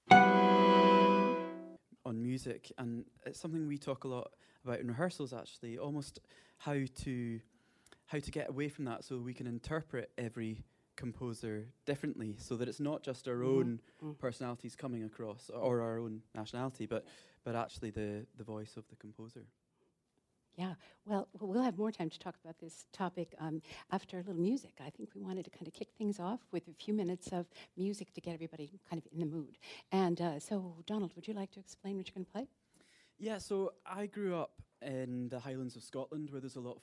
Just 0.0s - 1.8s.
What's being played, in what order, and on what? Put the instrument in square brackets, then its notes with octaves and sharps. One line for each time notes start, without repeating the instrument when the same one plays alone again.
[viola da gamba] F#3 C4 E4 [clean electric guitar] G3 B3 [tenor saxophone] B4 [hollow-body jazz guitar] F#5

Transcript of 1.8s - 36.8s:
on music, and it's something we talk a lot about in rehearsals. Actually, almost how to how to get away from that, so we can interpret every composer differently, so that it's not just our mm-hmm. own mm-hmm. personalities coming across or our own nationality, but but actually the the voice of the composer. Yeah, well, we'll have more time to talk about this topic um, after a little music. I think we wanted to kind of kick things off with a few minutes of music to get everybody kind of in the mood. And uh, so, Donald, would you like to explain what you're going to play? Yeah, so I grew up in the Highlands of Scotland where there's a lot of